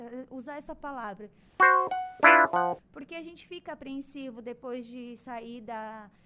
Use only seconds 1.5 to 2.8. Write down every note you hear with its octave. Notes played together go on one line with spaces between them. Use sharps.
F#4 C5
F#5
D4 E4 F4 B4
F3 F#5